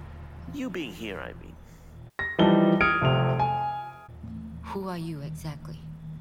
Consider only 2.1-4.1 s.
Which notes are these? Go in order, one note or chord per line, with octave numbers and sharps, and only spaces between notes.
A#6
E3 F3 G3 D#4 A5 G7
D#6 F6 G#6 C#7 D7
F1 C3 F7
G#5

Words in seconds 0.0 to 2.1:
You being here, I mean.